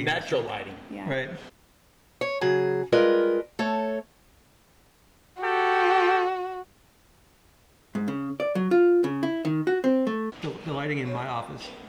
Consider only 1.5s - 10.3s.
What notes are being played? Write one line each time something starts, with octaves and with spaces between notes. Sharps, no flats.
C#5
C#3 F#3 G#4
G3 G#3 F4 A#4 B4 D#5
A3 A4 C#5
F#4 G4 A4 G5
G#2
C#3
D5
F#3
F4
C#3
E4
D#3
F#4
C4
A3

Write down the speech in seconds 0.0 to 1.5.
Natural lighting. Yeah. Right.